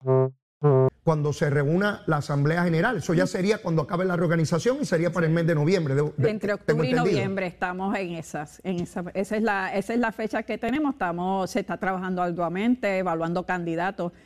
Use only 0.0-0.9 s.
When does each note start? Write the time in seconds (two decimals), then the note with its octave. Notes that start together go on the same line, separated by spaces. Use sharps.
0.03 C3
0.63 D3
0.72 C3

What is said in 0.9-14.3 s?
cuando se reúna la Asamblea General. Eso ya sería cuando acabe la reorganización y sería para el mes de noviembre. de- de- Entre octubre y noviembre estamos en esas, en esa, esa es la, esa es la fecha que tenemos, estamos, se está trabajando arduamente, evaluando candidatos.